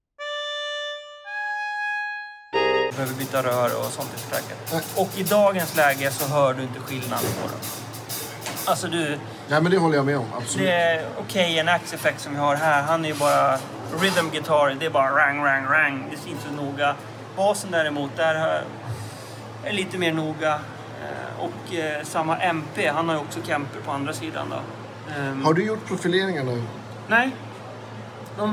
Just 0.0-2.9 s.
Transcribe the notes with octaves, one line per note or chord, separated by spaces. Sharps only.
D5
G#5
C2 G#4 A#5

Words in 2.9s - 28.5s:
behöver byta rör och sånt i förstärkaren. Och i dagens läge så hör du inte skillnad på dem. Alltså du, Nej, men det håller jag med om. Absolut. det är okej en Axe Effect som vi har här. Han är ju bara rhythm guitar. Det är bara rang, rang, rang. Det syns så noga. Basen däremot, där är lite mer noga. Eh, Och eh, samma MP, han har ju också Kemper på andra sidan då. Ehm, Har du gjort profileringarna? Nej, de